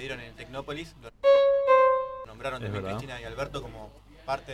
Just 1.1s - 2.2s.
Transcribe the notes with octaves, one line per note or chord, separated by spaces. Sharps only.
C#5
C5